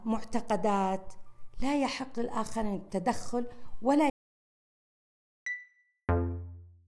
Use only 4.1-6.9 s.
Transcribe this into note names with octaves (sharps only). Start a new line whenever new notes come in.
B6
F2